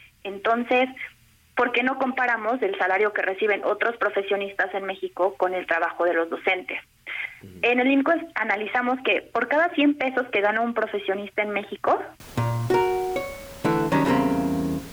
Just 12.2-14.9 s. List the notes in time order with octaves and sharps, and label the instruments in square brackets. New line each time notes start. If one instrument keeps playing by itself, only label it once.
[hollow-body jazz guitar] A#2
F#4 A#4
C#5
D3 E3 A3
D#3 F#3 G3 C#4 D4
E2 C#3 G3 A#3 C4